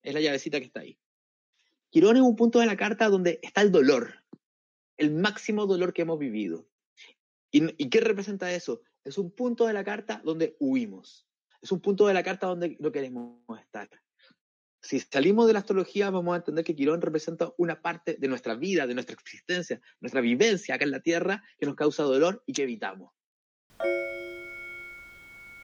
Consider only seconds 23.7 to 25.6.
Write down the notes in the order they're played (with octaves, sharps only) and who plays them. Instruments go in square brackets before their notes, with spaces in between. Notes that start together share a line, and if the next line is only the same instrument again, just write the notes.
[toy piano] F4 C#5 E5 [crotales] F6 C#7